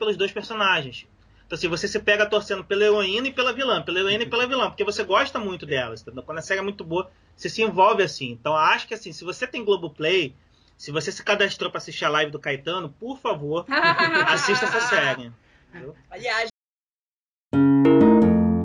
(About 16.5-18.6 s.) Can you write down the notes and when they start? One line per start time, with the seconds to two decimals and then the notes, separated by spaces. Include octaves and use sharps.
17.53 C#3
17.85 E4 A#4
18.01 A3 D#4
18.22 F2